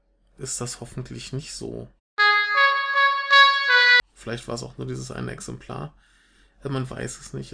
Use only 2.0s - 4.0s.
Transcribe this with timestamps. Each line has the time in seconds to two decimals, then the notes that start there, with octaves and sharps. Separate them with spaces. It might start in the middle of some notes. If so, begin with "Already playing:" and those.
2.19 G#4
2.56 C#5
2.95 C#5
3.31 C#5
3.69 B4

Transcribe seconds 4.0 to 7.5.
Vielleicht war es auch nur dieses eine Exemplar. Man weiß es nicht.